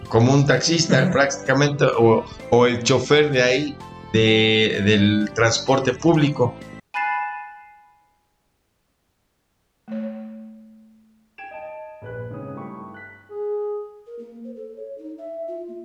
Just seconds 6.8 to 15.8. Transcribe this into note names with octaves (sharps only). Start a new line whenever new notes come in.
G#5 B5 F#6 A6 C7 E7
A3 C#5
G5 G#6 D7 E7
D#5 A5
A#1 B4 F#6
G#2 C#3 C4 C#4 C#5 D#6
G2 A3 E4 G4 B5 C#6
F#6 B6
G#4
A#4
A#3
C5
A4
C#5
D#4
E5
F4
A#3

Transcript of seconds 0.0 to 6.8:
Como un taxista, prácticamente, o, o, el chofer de ahí de, del transporte público.